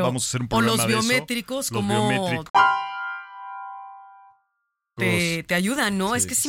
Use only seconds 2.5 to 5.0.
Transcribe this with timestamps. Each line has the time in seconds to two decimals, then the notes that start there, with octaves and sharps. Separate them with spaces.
2.55 G5 B5 C6 F6